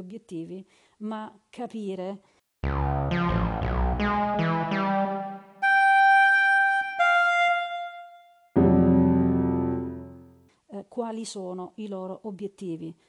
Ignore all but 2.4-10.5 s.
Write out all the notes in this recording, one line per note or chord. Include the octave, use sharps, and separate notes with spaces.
C#2
F3
A1
B1
G#3
E3
G3
G5
F5
F2 C3 F#3 G3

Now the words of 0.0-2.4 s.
obiettivi, ma capire